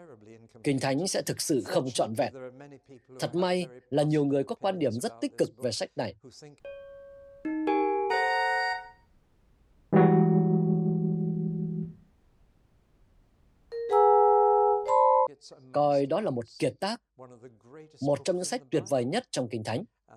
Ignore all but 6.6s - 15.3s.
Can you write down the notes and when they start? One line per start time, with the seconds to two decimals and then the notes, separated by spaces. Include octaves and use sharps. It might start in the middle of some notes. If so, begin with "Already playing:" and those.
6.65 C#5
7.45 D#4
7.67 G4 A#4 G#5
8.10 A4 C5 F#5 A#5
9.93 E3 G3 G#3 F#4
13.72 A#4
13.89 G#4 B4 F#5 G#5 A#5 E6
14.86 C5 D5 A5 B5 C6